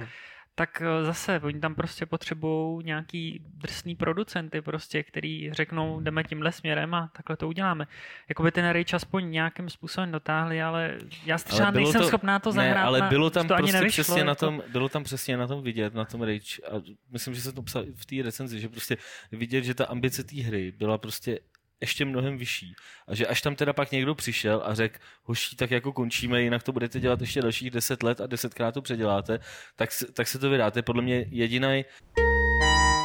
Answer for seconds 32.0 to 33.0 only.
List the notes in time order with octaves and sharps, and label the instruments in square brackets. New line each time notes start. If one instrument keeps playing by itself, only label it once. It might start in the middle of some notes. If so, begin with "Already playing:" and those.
[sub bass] C#2 [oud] A#4 [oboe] A#5
[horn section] D#3 B5